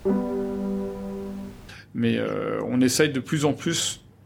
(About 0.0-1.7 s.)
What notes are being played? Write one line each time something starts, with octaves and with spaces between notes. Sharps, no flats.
G3 B3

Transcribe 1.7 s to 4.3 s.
mais euh, on essaye de plus en plus,